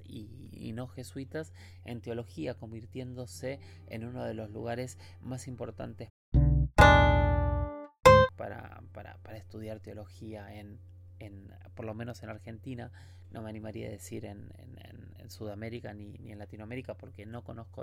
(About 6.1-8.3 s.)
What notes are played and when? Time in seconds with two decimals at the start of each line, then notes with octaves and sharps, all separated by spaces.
6.34 B1 D3
6.78 B1 E2 A2 G#3 D4
8.06 D2 G#2 C5